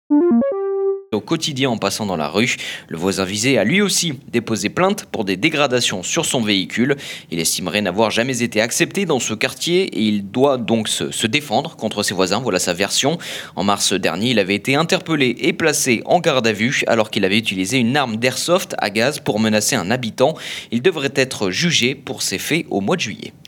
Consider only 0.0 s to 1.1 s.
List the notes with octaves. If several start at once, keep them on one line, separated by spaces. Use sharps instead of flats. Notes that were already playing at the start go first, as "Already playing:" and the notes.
D4
F4
A#3
C#5
G4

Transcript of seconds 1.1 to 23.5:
au quotidien en passant dans la rue. Le voisin visé a lui aussi déposé plainte pour des dégradations sur son véhicule. Il estimerait n'avoir jamais été accepté dans ce quartier et il doit donc se, se défendre contre ses voisins. Voilà sa version. En mars dernier, il avait été interpellé et placé en garde à vue alors qu'il avait utilisé une arme d'airsoft à gaz pour menacer un habitant. Il devrait être jugé pour ces faits au mois de juillet.